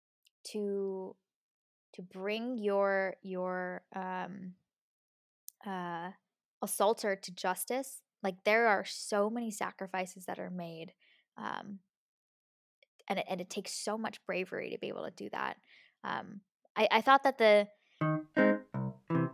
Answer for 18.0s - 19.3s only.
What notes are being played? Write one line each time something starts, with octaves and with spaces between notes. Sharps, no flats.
D#3
G#3 C4 D#4
C2
C3 E3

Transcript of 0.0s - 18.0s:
to to bring your your, um, uh, assaulter to justice. Like, there are so many sacrifices that are made, um and it and it takes so much bravery to be able to do that. Um, I I thought that the